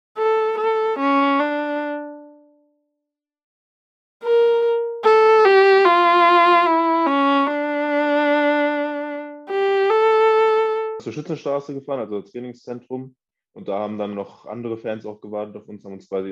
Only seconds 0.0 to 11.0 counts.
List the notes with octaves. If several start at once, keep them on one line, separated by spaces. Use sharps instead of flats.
A4
A4
C#4
D4
A#4
A4
G4
F4
E4
C#4
D4
G4
A4